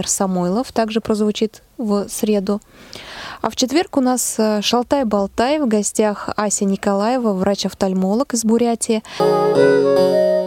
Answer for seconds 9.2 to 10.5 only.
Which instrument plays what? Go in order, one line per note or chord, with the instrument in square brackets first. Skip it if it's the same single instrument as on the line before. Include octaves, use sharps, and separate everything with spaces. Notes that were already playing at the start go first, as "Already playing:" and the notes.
Already playing: [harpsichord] D#3 F#3 [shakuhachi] G#4
[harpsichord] C#3 [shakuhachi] B4
[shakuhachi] C#5
[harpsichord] F#3
[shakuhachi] D#5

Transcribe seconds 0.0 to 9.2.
Самойлов, также прозвучит в среду. А в четверг у нас э, Шалтай-Болтай, в гостях Ася Николаева, врач-офтальмолог из Бурятии,